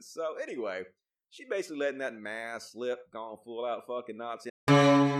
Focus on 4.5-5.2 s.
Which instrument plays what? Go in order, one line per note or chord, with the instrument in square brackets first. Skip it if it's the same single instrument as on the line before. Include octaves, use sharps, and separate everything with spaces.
[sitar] C#3